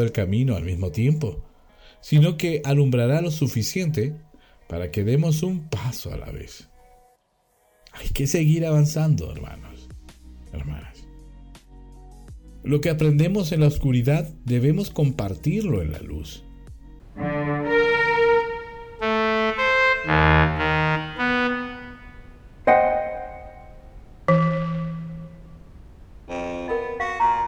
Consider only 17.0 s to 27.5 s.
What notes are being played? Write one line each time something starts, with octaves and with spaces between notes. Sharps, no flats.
D3
A#4
A3
C5
D#2
D#3
B3
C5 D#5 F#5 G5
E3
F2
B3 A#4 D#5
F#4 F5
A#2 A#5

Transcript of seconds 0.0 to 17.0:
el camino al mismo tiempo, sino que alumbrará lo suficiente para que demos un paso a la vez. Hay que seguir avanzando, hermanos, hermanas. Lo que aprendemos en la oscuridad debemos compartirlo en la luz.